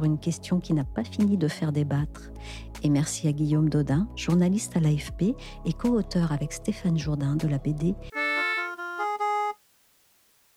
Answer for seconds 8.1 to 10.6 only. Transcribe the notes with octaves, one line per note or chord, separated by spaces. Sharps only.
D4 A4
F4
F4
F4
G#4
G#4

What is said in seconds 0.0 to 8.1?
une question qui n'a pas fini de faire débattre. Et merci à Guillaume Dodin, journaliste à l'AFP et co-auteur avec Stéphane Jourdain de la BD